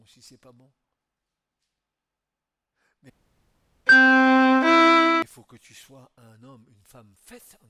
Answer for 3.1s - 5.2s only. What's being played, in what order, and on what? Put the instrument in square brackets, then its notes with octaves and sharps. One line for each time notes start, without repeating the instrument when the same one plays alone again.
[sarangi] C4 [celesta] G6
[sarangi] E4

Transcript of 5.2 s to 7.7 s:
il faut que tu sois un homme, une femme faite en